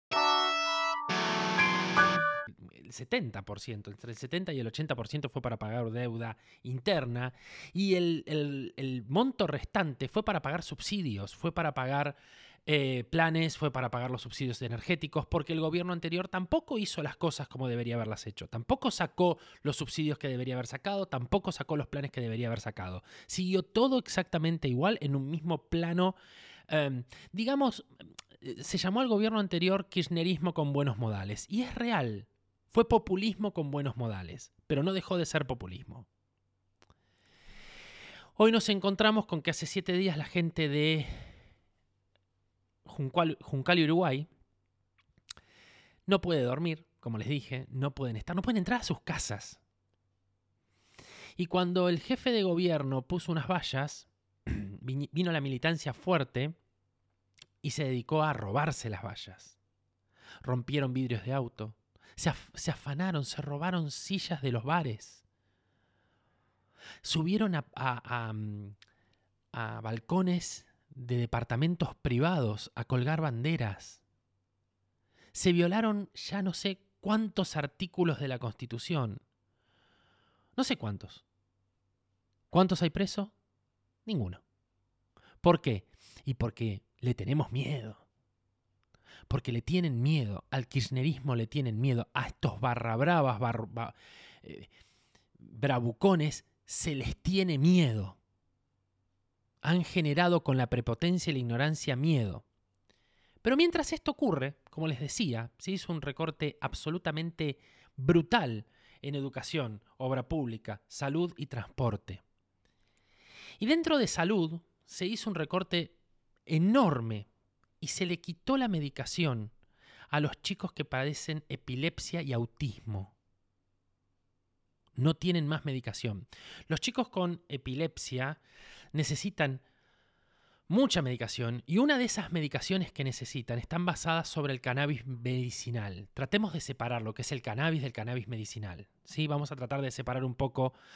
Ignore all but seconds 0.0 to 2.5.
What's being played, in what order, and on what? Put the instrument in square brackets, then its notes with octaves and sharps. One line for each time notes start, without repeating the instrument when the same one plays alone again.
[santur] D4 A#5 [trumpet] F#4 [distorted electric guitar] E5
[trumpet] B5
[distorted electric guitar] E2 F#3 [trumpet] A3
[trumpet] C6 [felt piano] G#6 D7
[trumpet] D5 [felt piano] D6 F#6 G#6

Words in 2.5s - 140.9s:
el 70%, entre el 70 y el 80% fue para pagar deuda interna, y el, monto restante fue para pagar subsidios, fue para pagar eh, planes, fue para pagar los subsidios energéticos, porque el gobierno anterior tampoco hizo las cosas como debería haberlas hecho, tampoco sacó los subsidios que debería haber sacado, tampoco sacó los planes que debería haber sacado. Siguió todo exactamente igual en un mismo plano, em, digamos, se llamó al gobierno anterior kirchnerismo con buenos modales. Y es real. Fue populismo con buenos modales. Pero no dejó de ser populismo. Hoy nos encontramos con que hace siete días la gente de Juncal, y Uruguay no puede dormir, como les dije, no pueden estar, no pueden entrar a sus casas. Y cuando el jefe de gobierno puso unas vallas, vino la militancia fuerte y se dedicó a robarse las vallas. Rompieron vidrios de auto, se, afanaron, se robaron sillas de los bares. Subieron a, mm, a balcones de departamentos privados a colgar banderas. Se violaron ya no sé cuántos artículos de la Constitución. No sé cuántos. ¿Cuántos hay presos? Ninguno. ¿Por qué? Y porque le tenemos miedo. Porque le tienen miedo, al kirchnerismo le tienen miedo, a estos barrabravas, eh, bravucones, se les tiene miedo. Han generado con la prepotencia y la ignorancia miedo. Pero mientras esto ocurre, como les decía, se hizo un recorte absolutamente brutal en educación, obra pública, salud y transporte. Y dentro de salud se hizo un recorte enorme y se le quitó la medicación a los chicos que padecen epilepsia y autismo. No tienen más medicación. Los chicos con epilepsia necesitan mucha medicación y una de esas medicaciones que necesitan están basadas sobre el cannabis medicinal. Tratemos de separar lo que es el cannabis del cannabis medicinal. ¿Sí? Vamos a tratar de separar un poco